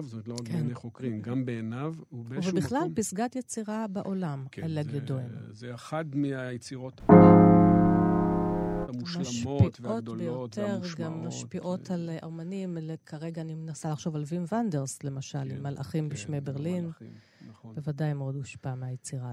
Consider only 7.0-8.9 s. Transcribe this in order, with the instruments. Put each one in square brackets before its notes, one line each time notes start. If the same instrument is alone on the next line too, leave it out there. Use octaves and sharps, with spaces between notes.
[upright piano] G#2 F3 C4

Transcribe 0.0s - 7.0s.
זאת אומרת, לא רק כן. בעיני חוקרים, גם בעיניו, הוא באיזשהו ובכלל, מקום... פסגת יצירה בעולם, כן, אלגיות זה- דוינו. זה אחד מהיצירות